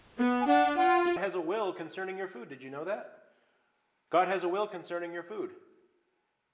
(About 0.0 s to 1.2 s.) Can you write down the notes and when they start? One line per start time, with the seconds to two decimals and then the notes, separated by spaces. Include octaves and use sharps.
0.19 B3
0.41 G#5
0.47 D4 F#5
0.76 F4 F#5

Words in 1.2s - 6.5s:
has a will concerning your food. Did you know that? God has a will concerning your food.